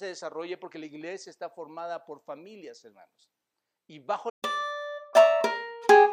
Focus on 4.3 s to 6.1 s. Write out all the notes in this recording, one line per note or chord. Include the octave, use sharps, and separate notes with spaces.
D5
D5 E5 A#5 C#6
A#4
G4 G#4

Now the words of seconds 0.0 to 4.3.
se desarrolle, porque la iglesia está formada por familias, hermanos. Y bajo